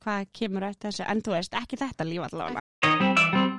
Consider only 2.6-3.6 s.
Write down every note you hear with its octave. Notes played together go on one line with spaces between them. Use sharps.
D#3 C#5 D#5
G3 C4
E3 D5 E5
G3 C4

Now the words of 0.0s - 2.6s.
hvað kemur eftir þessu, en þú veist, ekki þetta líf allavega.